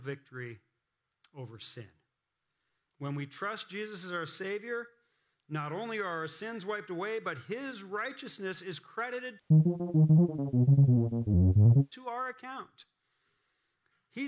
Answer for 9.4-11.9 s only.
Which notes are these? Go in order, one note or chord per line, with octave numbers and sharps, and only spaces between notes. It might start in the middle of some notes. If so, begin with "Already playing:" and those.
D#3
F3
F3
D#3
D#3
F3
D#3
C#3
B2
C#3
C#3
B2
A#2
A#2
G#2
F2
F#2
G#2
A#2
C#3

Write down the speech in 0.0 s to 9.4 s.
victory over sin. When we trust Jesus as our Savior, not only are our sins wiped away, but His righteousness is credited